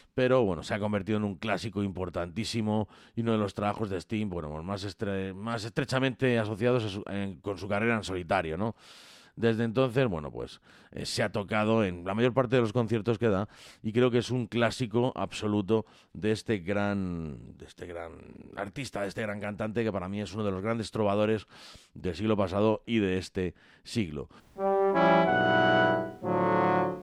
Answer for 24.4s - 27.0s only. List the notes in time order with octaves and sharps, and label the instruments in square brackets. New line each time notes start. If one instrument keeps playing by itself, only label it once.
[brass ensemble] G3
F3 G3 C#4 E4
B1 G2 E4 F#5
A2 D3 F3 F#3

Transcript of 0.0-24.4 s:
pero bueno, se ha convertido en un clásico importantísimo y uno de los trabajos de Steam, bueno, más, estre más estrechamente asociados su en, con su carrera en solitario, ¿no? Desde entonces, bueno, pues eh, se ha tocado en la mayor parte de los conciertos que da y creo que es un clásico absoluto de este gran, de este gran artista, de este gran cantante que para mí es uno de los grandes trovadores del siglo pasado y de este siglo.